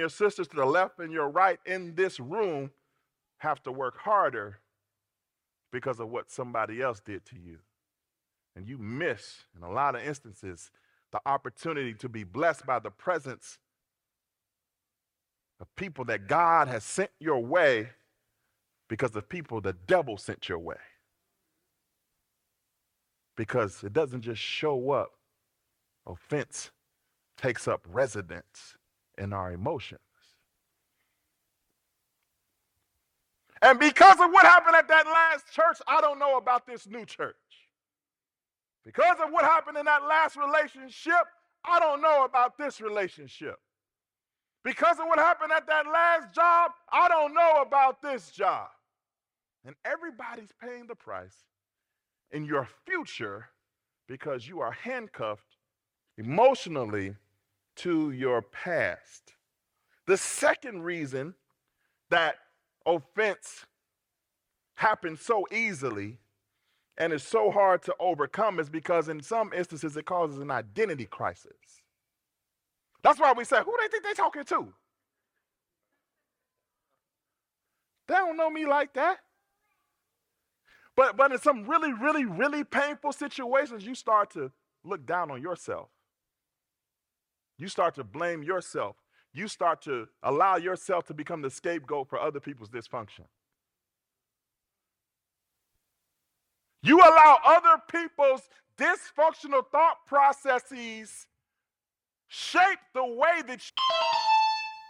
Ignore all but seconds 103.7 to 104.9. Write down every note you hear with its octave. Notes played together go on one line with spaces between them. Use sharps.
C6
E5
A#5
A5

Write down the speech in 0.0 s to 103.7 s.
your sisters to the left and your right in this room have to work harder because of what somebody else did to you. And you miss, in a lot of instances, the opportunity to be blessed by the presence of people that God has sent your way because of people the devil sent your way. Because it doesn't just show up, offense takes up residence in our emotions. And because of what happened at that last church, I don't know about this new church. Because of what happened in that last relationship, I don't know about this relationship. Because of what happened at that last job, I don't know about this job. And everybody's paying the price in your future because you are handcuffed emotionally to your past. The second reason that offense happens so easily and it's so hard to overcome is because in some instances it causes an identity crisis. That's why we say, who they think they're talking to? They don't know me like that. But but in some really, really, really painful situations, you start to look down on yourself. You start to blame yourself. You start to allow yourself to become the scapegoat for other people's dysfunction. You allow other people's dysfunctional thought processes shape the way that